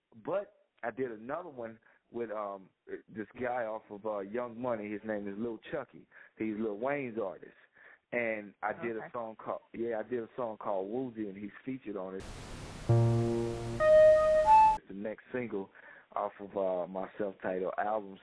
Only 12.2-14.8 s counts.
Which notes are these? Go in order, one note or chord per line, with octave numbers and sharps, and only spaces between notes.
A#2
D#5
A5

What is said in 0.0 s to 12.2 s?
but I did another one with um this guy off of uh Young Money. His name is Lil Chuckee. He's Lil Wayne's artist. And I did Okay. a song called yeah, I did a song called Woozy and he's featured on it.